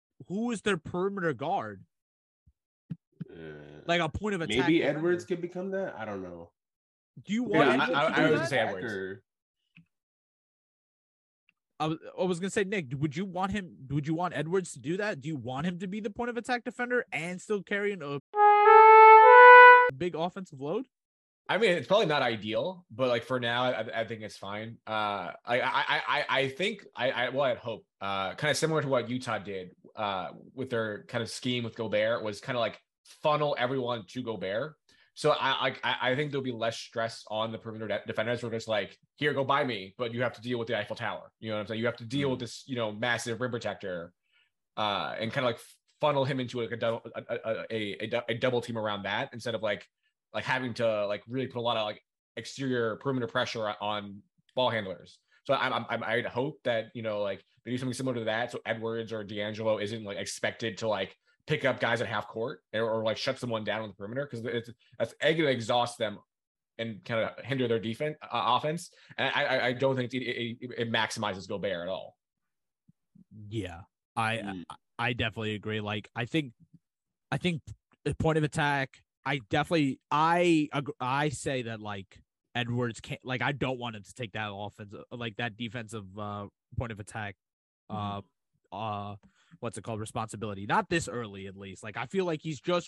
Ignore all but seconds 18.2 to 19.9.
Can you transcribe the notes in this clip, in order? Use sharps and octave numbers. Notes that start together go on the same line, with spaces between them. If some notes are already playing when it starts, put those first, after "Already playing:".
G#4
A4
B4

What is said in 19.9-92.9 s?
big offensive load? I mean, it's probably not ideal, but like for now, I, I think it's fine. Uh, I, I, I, I think I, I, well, I'd hope, uh, kind of similar to what Utah did, uh, with their kind of scheme with Gobert was kind of like funnel everyone to Gobert. So I, I, I think there'll be less stress on the perimeter de- defenders. We're just like, here, go buy me, but you have to deal with the Eiffel Tower. You know what I'm saying? You have to deal with this, you know, massive rim protector, uh, and kind of like funnel him into like a double a, a, a, a, a double team around that instead of like like having to like really put a lot of like exterior perimeter pressure on ball handlers. So I'm, I'm I'd hope that you know like they do something similar to that. So Edwards or D'Angelo isn't like expected to like pick up guys at half court or, or like shut someone down on the perimeter because it's that's going to exhaust them and kind of hinder their defense uh, offense. And I I don't think it, it, it maximizes Gobert at all. Yeah, I Mm. I definitely agree. Like I think I think the point of attack. I definitely I I say that like Edwards can't like I don't want him to take that offense like that defensive uh point of attack uh uh what's it called responsibility not this early at least like I feel like he's just